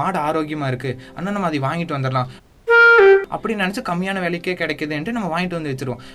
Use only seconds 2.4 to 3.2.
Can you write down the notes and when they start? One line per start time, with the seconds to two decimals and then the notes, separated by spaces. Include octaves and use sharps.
2.68 A#4
2.98 G4